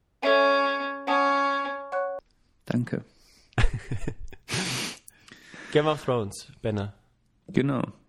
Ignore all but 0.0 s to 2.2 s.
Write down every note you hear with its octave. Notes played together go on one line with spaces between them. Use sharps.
C#4 A4 C#5 E5 G#5
C#4 F#5 A5 D#6
C#5 F#5 C#6 F#6